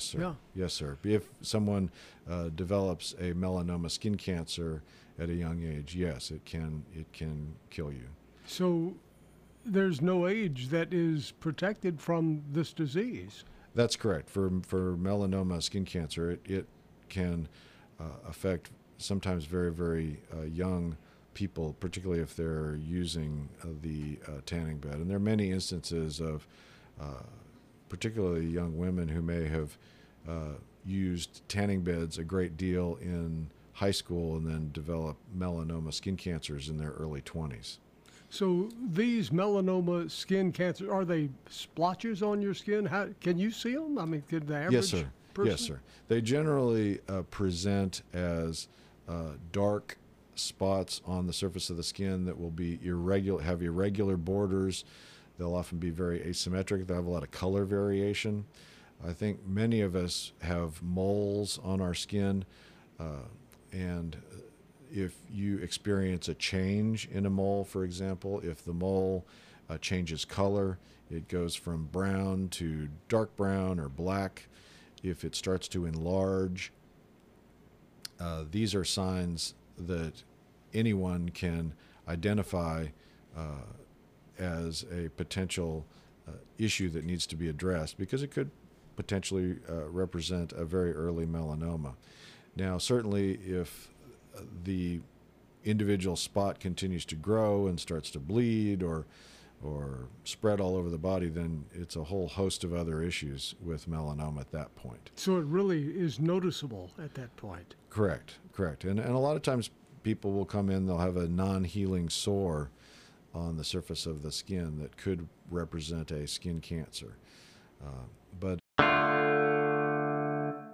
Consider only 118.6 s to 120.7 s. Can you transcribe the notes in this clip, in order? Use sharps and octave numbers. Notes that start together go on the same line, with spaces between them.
D3 A3 F4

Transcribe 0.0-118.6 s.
sir. Yeah. Yes, sir. If someone uh, develops a melanoma skin cancer at a young age, yes, it can it can kill you. So there's no age that is protected from this disease. That's correct. For for melanoma skin cancer, it, it can uh, affect sometimes very very uh, young people, particularly if they're using uh, the uh, tanning bed. And there are many instances of uh, particularly young women who may have uh, used tanning beds a great deal in high school and then develop melanoma skin cancers in their early 20s. So these melanoma skin cancers are they splotches on your skin? How can you see them? I mean, could the average Yes, sir. person? Yes, sir. They generally uh, present as uh, dark spots on the surface of the skin that will be irregular, have irregular borders. They'll often be very asymmetric. They have a lot of color variation. I think many of us have moles on our skin, uh, and if you experience a change in a mole, for example, if the mole uh, changes color, it goes from brown to dark brown or black. If it starts to enlarge, uh, these are signs that anyone can identify uh, as a potential uh, issue that needs to be addressed because it could potentially uh, represent a very early melanoma. Now, certainly, if the individual spot continues to grow and starts to bleed or or spread all over the body, then it's a whole host of other issues with melanoma at that point. So it really is noticeable at that point. Correct, correct. And, and a lot of times people will come in, they'll have a non healing sore on the surface of the skin that could represent a skin cancer. Uh, but